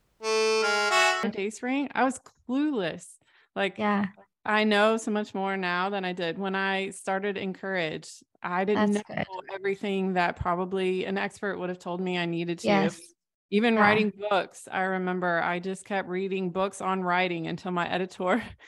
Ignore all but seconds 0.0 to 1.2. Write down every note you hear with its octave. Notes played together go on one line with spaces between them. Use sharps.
A3
G#3 F6
F#4 E5 G#5